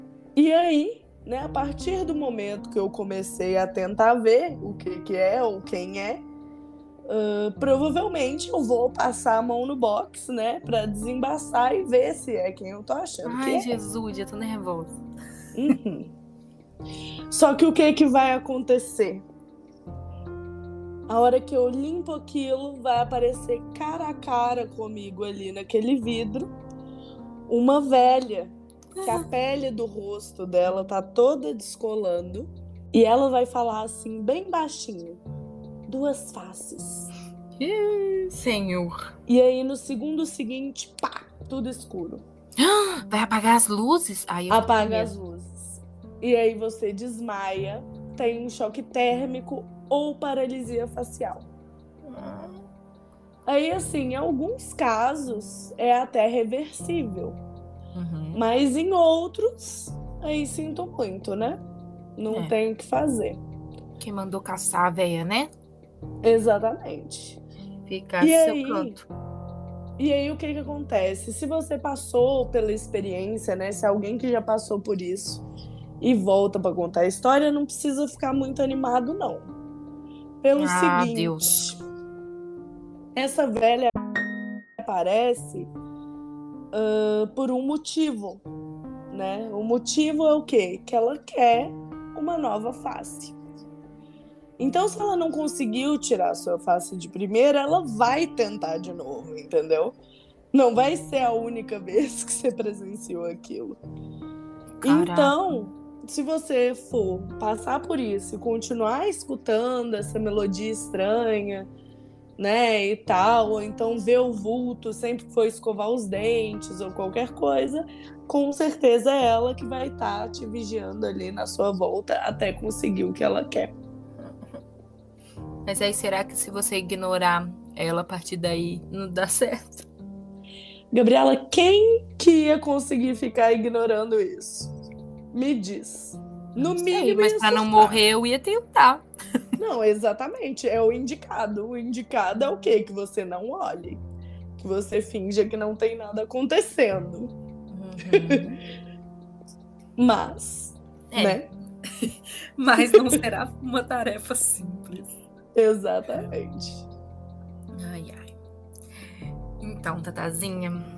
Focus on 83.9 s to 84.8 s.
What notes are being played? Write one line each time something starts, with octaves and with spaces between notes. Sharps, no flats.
G#3 B3
A#6